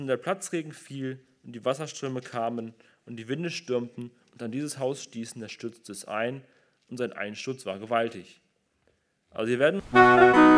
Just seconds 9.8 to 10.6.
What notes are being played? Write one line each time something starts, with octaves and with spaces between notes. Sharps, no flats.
B2 F#4
F4
F#4
F#3 B3 D#4